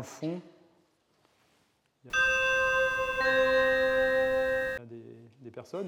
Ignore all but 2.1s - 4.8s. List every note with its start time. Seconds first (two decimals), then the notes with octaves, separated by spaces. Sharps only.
2.13 C5 D#6 G6 E7
3.21 C4 G#6 A#6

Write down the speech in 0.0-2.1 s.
le fond, il